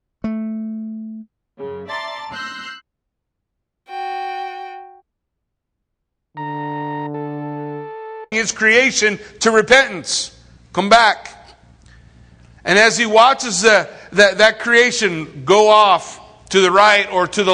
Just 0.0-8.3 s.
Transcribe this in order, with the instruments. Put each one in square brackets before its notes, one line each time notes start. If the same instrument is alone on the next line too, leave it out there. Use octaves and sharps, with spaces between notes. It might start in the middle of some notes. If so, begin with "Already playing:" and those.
[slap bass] A3
[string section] F#2 C#3
D5 E5 A5 A#5 C6 A6
C6 E6 F#6 G6 A#6 C7
[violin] F#4 G5
[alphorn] D3 [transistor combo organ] A#5
[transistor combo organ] A4